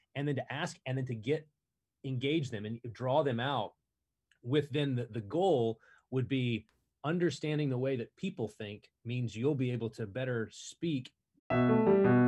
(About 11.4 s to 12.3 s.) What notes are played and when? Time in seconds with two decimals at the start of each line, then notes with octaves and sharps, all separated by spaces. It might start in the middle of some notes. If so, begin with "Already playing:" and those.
11.50 B2 E5
11.69 A3
11.87 G3
12.04 B2